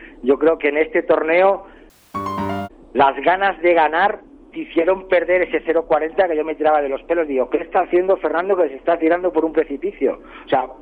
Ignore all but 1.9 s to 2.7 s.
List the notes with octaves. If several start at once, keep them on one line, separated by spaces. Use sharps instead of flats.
G2 C#6
C6
G2 A#5
F5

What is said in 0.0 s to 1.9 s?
Yo creo que en este torneo